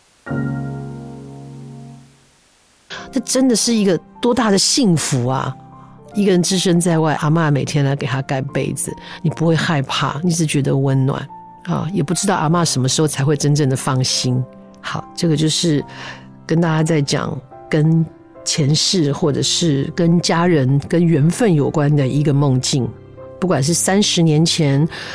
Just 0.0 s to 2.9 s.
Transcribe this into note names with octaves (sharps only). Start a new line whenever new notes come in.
C#2 A#3 C#4 F6 A#6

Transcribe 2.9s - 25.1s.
这真的是一个多大的幸福啊！一个人只身在外，阿嬷每天来给他盖被子，你不会害怕，你只觉得温暖啊，也不知道阿嬷什么时候才会真正的放心。好，这个就是跟大家在讲跟前世或者是跟家人、跟缘分有关的一个梦境，不管是三十年前